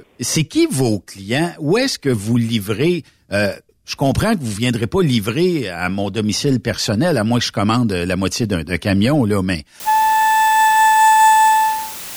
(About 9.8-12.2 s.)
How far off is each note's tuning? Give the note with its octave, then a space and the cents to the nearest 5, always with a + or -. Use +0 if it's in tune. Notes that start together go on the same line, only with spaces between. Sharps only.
A5 -10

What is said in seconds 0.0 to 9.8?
c'est qui vos clients? Où est-ce que vous livrez? Je comprends que vous viendrez pas livrer à mon domicile personnel, à moins que je commande euh, la moitié d'un camion, là, mais